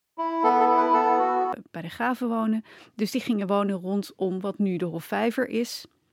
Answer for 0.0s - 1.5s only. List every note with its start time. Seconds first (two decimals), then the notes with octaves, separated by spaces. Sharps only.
0.18 E4
0.43 B3 A4
0.60 A4
0.69 E4
0.77 B4
0.93 B3 A4
1.19 F#4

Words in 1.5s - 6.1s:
bij de graven wonen. Dus die gingen wonen rondom wat nu de Hofvijver is.